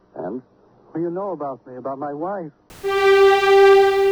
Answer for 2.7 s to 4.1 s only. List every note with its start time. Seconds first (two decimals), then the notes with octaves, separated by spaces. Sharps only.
2.82 G4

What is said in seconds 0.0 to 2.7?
And? Well, you know about me, about my wife.